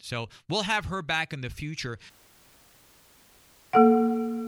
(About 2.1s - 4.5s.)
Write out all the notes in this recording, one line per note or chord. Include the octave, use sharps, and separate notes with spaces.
A#3 A4 F#5